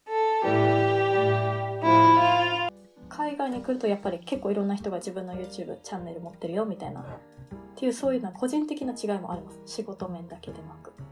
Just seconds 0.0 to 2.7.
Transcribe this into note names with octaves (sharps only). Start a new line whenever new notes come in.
A4
A2 E3 G3 G4
A2 G3
A2 F3 E4
F4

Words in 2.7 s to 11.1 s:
海外に来るとやっぱり結構いろんな人が自分の YouTube チャンネル持ってるよみたいな。っていうそういうのは個人的な違いもあります。仕事面だけでなく